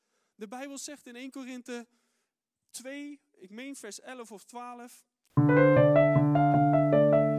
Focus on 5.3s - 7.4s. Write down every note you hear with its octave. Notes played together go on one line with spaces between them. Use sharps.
D3
B4
C5
D3 D5
E5
D3
F5
D3 F5
E5
A3 D5
E5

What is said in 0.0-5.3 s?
De Bijbel zegt in 1 Korinthe 2, ik meen vers 11 of 12.